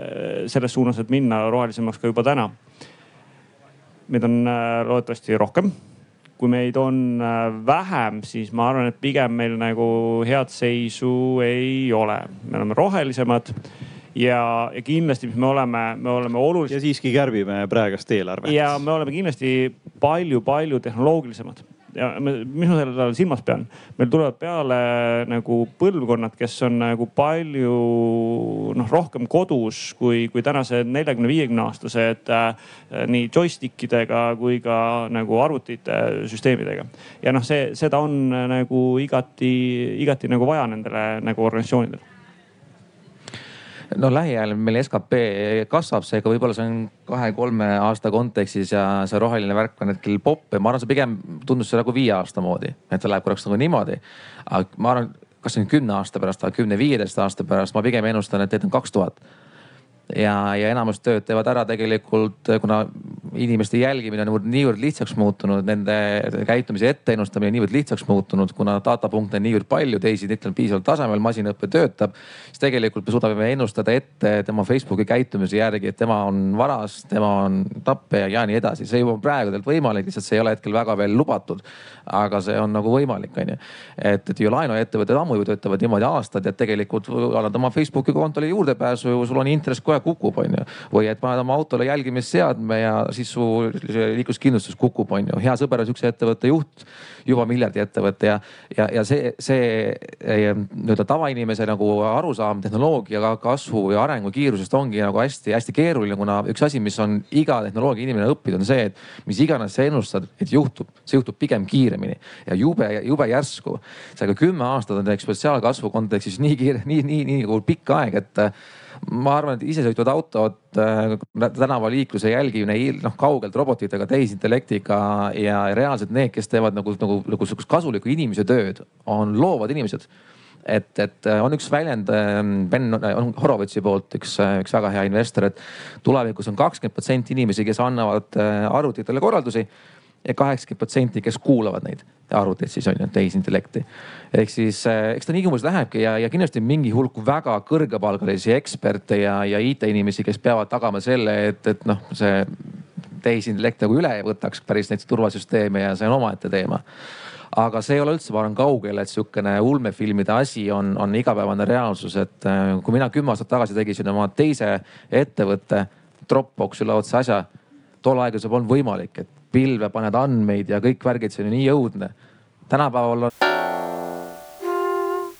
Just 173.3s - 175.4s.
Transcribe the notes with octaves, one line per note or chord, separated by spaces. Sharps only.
F2 D4 F#4 A#4 C#5 E5 G5
F4 G4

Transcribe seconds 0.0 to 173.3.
selles suunas, et minna rohelisemaks ka juba täna. meid on loodetavasti rohkem kui meid on äh, vähem, siis ma arvan, et pigem meil nagu head seisu ei ole. me oleme rohelisemad ja, ja kindlasti, mis me oleme, me oleme oluliselt. ja siiski kärbime praegust eelarvet. ja me oleme kindlasti palju-palju tehnoloogilisemad ja mis ma selle all silmas pean, meil tulevad peale nagu põlvkonnad, kes on nagu palju noh, rohkem kodus kui, kui tänased neljakümne, viiekümne aastased äh, nii joystick idega kui ka nagu arvutite süsteemidega. ja noh, see, seda on nagu igati, igati nagu vaja nendele nagu organisatsioonidele no lähiajal meil skp kasvab, seega võib-olla see on kahe-kolme aasta kontekstis ja see roheline värk on hetkel popp ja ma arvan, see pigem tundus see nagu viie aasta moodi, et ta läheb korraks nagu niimoodi. aga ma arvan, kas see on kümne aasta pärast või kümne-viieteist aasta pärast, ma pigem ennustan, et need on kaks tuhat ja, ja enamus tööd teevad ära tegelikult, kuna inimeste jälgimine on niivõrd lihtsaks muutunud, nende käitumise etteennustamine niivõrd lihtsaks muutunud, kuna datapunkte on niivõrd palju, tehisintellekt on piisaval tasemel, masinõpe töötab. siis tegelikult me suudame ennustada ette tema Facebooki käitumise järgi, et tema on varas, tema on tapja ja nii edasi. see juba on praegu tegelikult võimalik, lihtsalt see ei ole hetkel väga veel lubatud. aga see on nagu võimalik, on ju. et, et ju laenuettevõtted ammu ju töötavad niimoodi aastaid, et tegelikult annad oma Facebooki kontole juurdepääsu, sul on intress kohe kukub, on ju. või et paned oma autole jälgimisseadme ja siis siis su liikluskindlustus kukub, on ju. hea sõber on sihukese ettevõtte juht, juba miljardi ettevõte ja, ja, ja see, see nii-öelda tavainimese nagu arusaam tehnoloogia kasvu ja arengu kiirusest ongi nagu hästi-hästi keeruline, kuna üks asi, mis on iga tehnoloogia inimene õppinud, on see, et mis iganes sa ennustad, et juhtub, see juhtub pigem kiiremini ja jube, jube järsku. seega kümme aastat on eksponentsiaalkasvu kontekstis nii kiire, nii, nii, nii nagu pikk aeg, et ma arvan, et isesõitvad autod äh,, tänavaliikluse jälgimine noh kaugelt robotitega, tehisintellektiga ja reaalselt need, kes teevad nagu, nagu, nagu sihukest kasulikku inimese tööd, on loovad inimesed. Et, et äh, on üks väljend ähm, Ben Horovitsi poolt, üks, äh, üks väga hea investor, et tulevikus on kakskümmend protsenti inimesi, kes annavad äh, arvutitele korraldusi ja kaheksakümmend protsenti, kes kuulavad neid arvuteid siis on ju, tehisintellekti. ehk siis eks ta nii umbes lähebki ja, ja kindlasti mingi hulk väga kõrgepalgalisi eksperte ja, ja IT-inimesi, kes peavad tagama selle, et, et noh, see tehisintellekt nagu üle võtaks päris neid turvasüsteeme ja see on omaette teema aga see ei ole üldse, ma arvan, kaugel, et sihukene ulmefilmide asi on, on igapäevane reaalsus, et kui mina kümme aastat tagasi tegisin oma teise ettevõtte Dropboxi laadse asja. tol ajal see polnud võimalik, et pilve paned andmeid ja kõik värgid, see oli nii õudne. tänapäeval